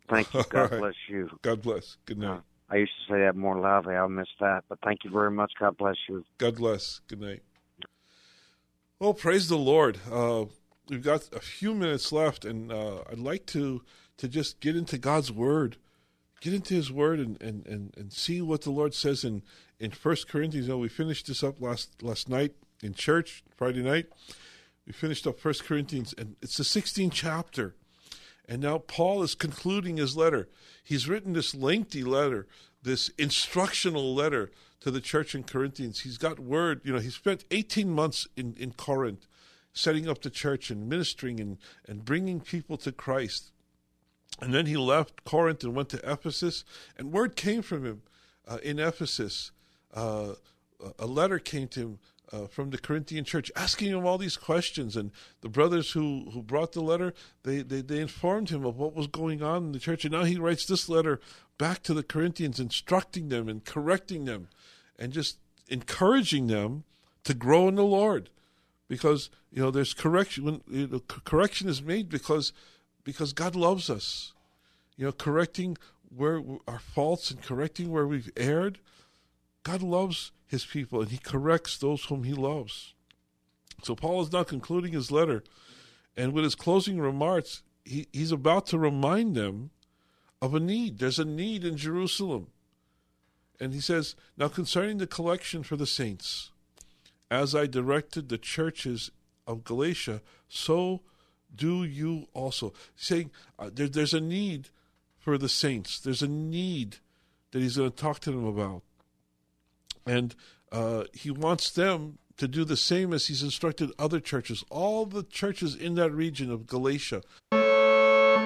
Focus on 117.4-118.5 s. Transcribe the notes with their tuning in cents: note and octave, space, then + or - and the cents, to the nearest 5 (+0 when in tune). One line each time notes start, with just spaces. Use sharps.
A3 +0 C#5 -15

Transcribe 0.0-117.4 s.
Thank you. God right. bless you. God bless. Good night. I used to say that more loudly. I missed that, but thank you very much. God bless you. God bless. Good night. Well, praise the Lord. Uh, we've got a few minutes left, and uh, I'd like to to just get into God's Word, get into His Word, and and, and, and see what the Lord says in in First Corinthians. You know, we finished this up last last night in church, Friday night. We finished up First Corinthians, and it's the 16th chapter. And now Paul is concluding his letter. He's written this lengthy letter, this instructional letter to the church in Corinthians. He's got word, you know, he spent 18 months in, in Corinth setting up the church and ministering and, and bringing people to Christ. And then he left Corinth and went to Ephesus, and word came from him uh, in Ephesus. Uh, a letter came to him uh, from the Corinthian church asking him all these questions. And the brothers who, who brought the letter, they, they, they informed him of what was going on in the church. And now he writes this letter back to the Corinthians, instructing them and correcting them and just encouraging them to grow in the Lord. Because, you know, there's correction. When, you know, correction is made because, because God loves us. You know, correcting where our faults and correcting where we've erred. God loves his people and he corrects those whom he loves. So Paul is now concluding his letter, and with his closing remarks, he, he's about to remind them of a need. There's a need in Jerusalem. And he says, Now concerning the collection for the saints, as I directed the churches of Galatia, so do you also. Saying uh, there, there's a need for the saints, there's a need that he's going to talk to them about. And uh, he wants them to do the same as he's instructed other churches. All the churches in that region of Galatia,